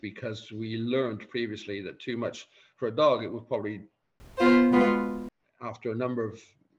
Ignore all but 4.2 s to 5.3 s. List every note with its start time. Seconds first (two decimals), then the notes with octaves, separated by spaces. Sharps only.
4.38 B3 F4 C5
4.71 B2 G#3 B3 F4 B4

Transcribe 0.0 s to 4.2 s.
because we learned previously that too much for a dog, it would probably,